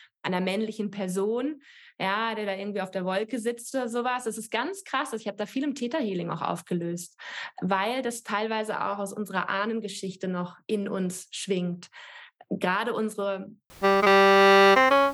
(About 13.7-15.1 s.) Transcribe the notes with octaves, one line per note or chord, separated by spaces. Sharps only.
G3
G#3
G3
C4
C#4